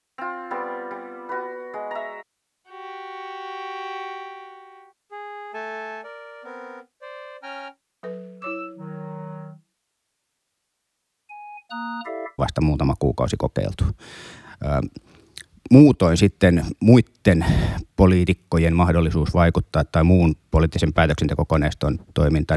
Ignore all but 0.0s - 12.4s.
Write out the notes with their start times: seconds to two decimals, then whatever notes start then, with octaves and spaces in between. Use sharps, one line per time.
0.18 C4 F4
0.51 G3 B3 C4 D5
0.91 G3
1.29 F#4 B4
1.74 G#3
1.91 E5 A#5
2.69 F#4 G4
5.11 G#4
5.54 A3 A4 G#5 A5
6.04 A#4 D5
6.44 B3 C4 A#4
7.02 C5 D5
7.43 C#4 G5 G#5 A#5 F6
8.03 F#3 A4 B4
8.42 E4 C#5 D6 E6
8.77 D#3 F#3
11.30 G#5
11.70 A#3 A#5 D#6 F#6
12.05 E4 G4 A4 D5 E5 F5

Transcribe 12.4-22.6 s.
vasta muutama kuukausi kokeiltu muutoin sitten muiden poliitikkojen mahdollisuus vaikuttaa tai muun poliittisen päätöksentekokoneiston toiminta,